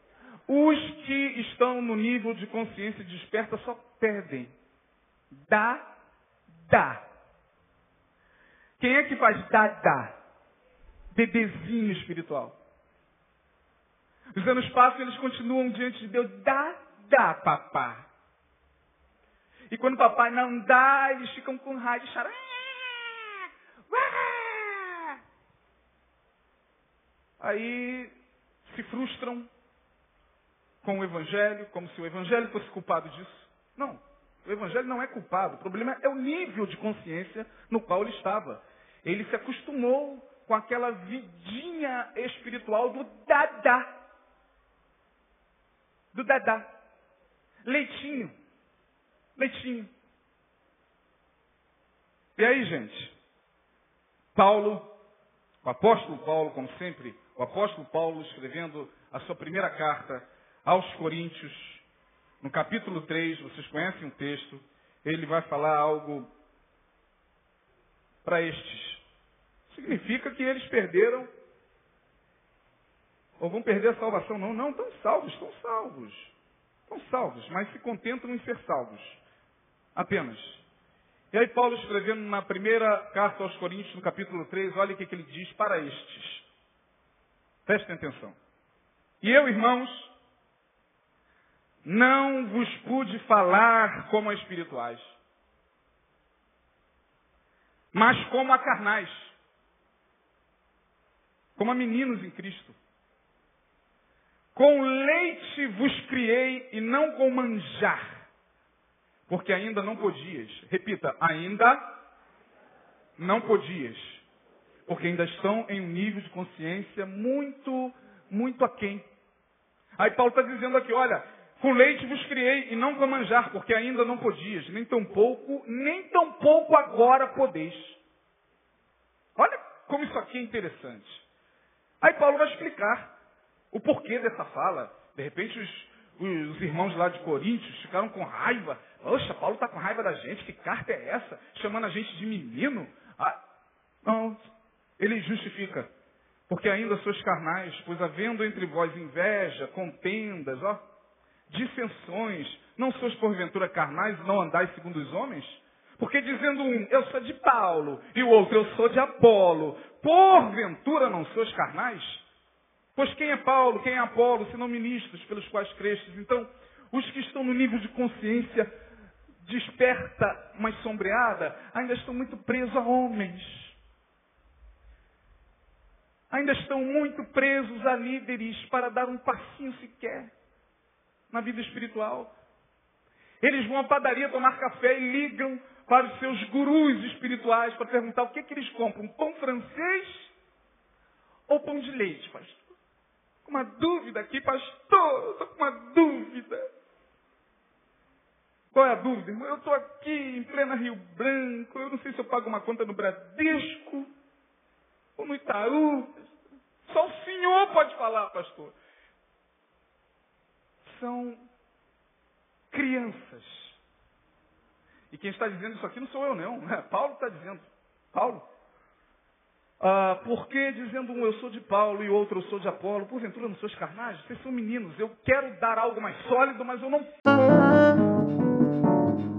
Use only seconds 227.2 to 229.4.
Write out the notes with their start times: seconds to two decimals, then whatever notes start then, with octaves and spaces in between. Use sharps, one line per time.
227.26 A2 C#4
227.38 C4
227.48 F3 G#3 B3 D4 E4
227.60 C#4
227.71 G#2 D4
227.94 D#3 G#3
228.16 D3
228.39 F#3 B3
228.60 D3
228.84 F#3 A3 D4 F4
229.05 G#2